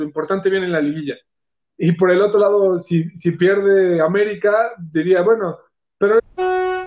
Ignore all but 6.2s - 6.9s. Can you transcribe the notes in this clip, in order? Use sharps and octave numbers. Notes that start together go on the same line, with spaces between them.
F#4